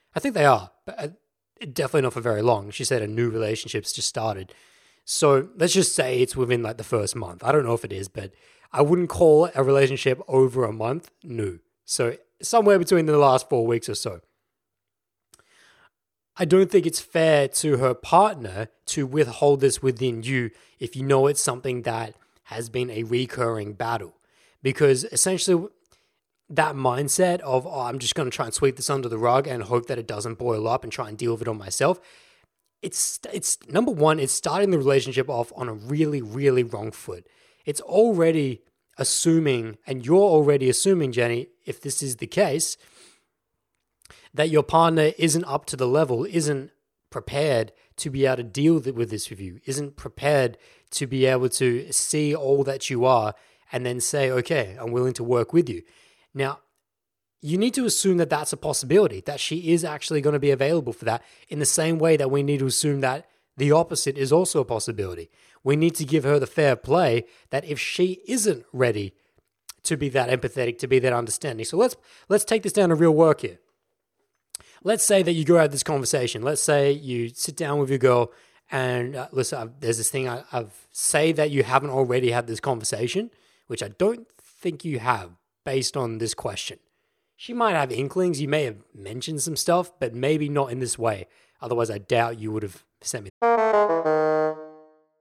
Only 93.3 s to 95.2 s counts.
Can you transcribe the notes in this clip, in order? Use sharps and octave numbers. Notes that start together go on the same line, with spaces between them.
A#3
A3
G#3
E3
D#3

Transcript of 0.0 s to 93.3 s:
I think they are, but uh, definitely not for very long. She said a new relationship's just started, so let's just say it's within like the first month. I don't know if it is, but I wouldn't call a relationship over a month new. So somewhere between the last four weeks or so. I don't think it's fair to her partner to withhold this within you if you know it's something that has been a recurring battle. Because essentially, that mindset of, oh, I'm just going to try and sweep this under the rug and hope that it doesn't boil up and try and deal with it on myself. It's, it's number one, it's starting the relationship off on a really, really wrong foot. It's already assuming, and you're already assuming, Jenny, if this is the case, that your partner isn't up to the level, isn't prepared to be able to deal with this with you, isn't prepared to be able to see all that you are and then say, okay, I'm willing to work with you. Now, you need to assume that that's a possibility, that she is actually going to be available for that in the same way that we need to assume that the opposite is also a possibility. We need to give her the fair play that if she isn't ready to be that empathetic, to be that understanding. So let's let's take this down to real work here let's say that you go have this conversation. Let's say you sit down with your girl and uh, listen, I've, there's this thing I, I've say that you haven't already had this conversation, which I don't think you have based on this question. She might have inklings. You may have mentioned some stuff, but maybe not in this way. Otherwise, I doubt you would have sent me